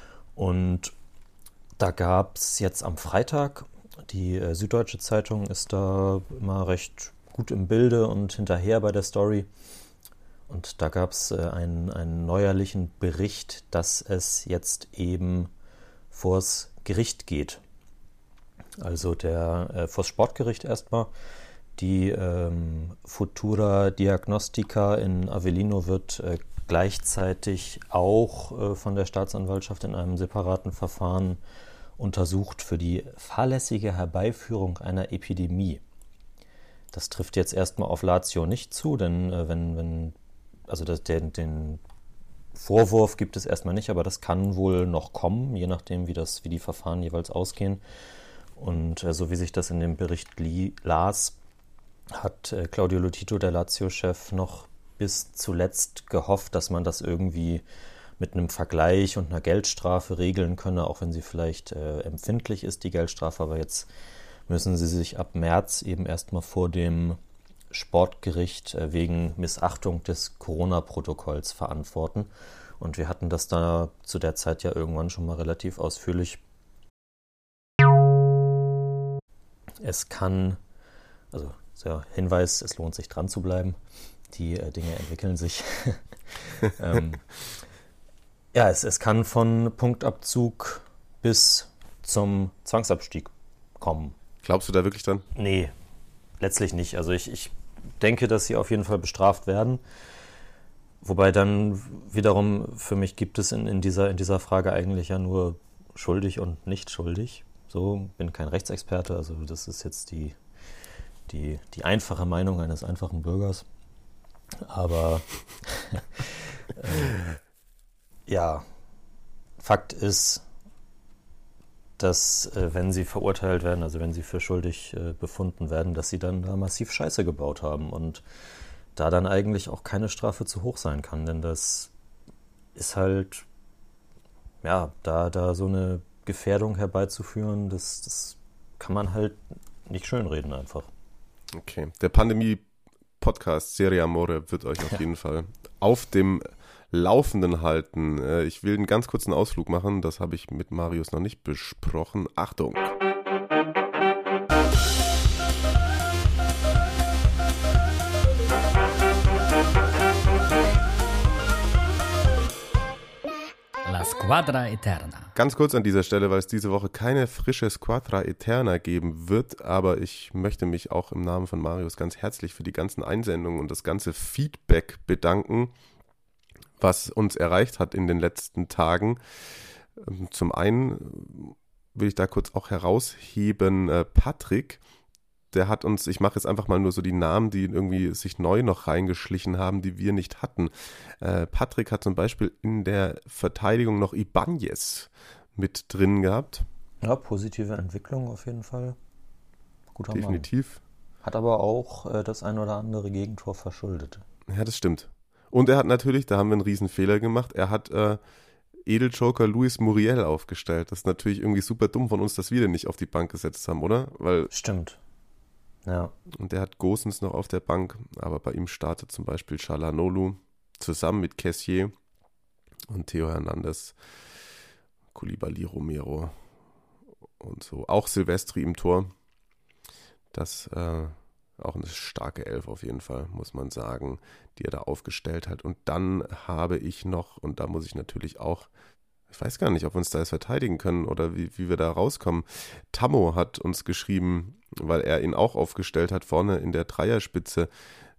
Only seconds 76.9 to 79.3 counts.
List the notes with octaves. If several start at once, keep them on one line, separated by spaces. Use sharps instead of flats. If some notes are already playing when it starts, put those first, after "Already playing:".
C#3